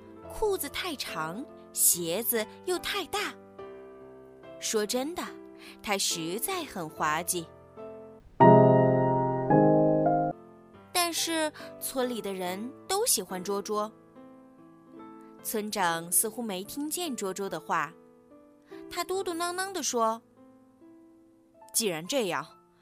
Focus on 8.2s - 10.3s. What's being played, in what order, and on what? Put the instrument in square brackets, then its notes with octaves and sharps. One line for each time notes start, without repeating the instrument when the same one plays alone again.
[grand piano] C3 F3 G#3 A#5
D#3 G#3 C4 G#5
F5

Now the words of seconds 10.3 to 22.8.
但是村里的人都喜欢捉捉。村长似乎没听见捉捉的话，他嘟嘟囔囔地说：“既然这样，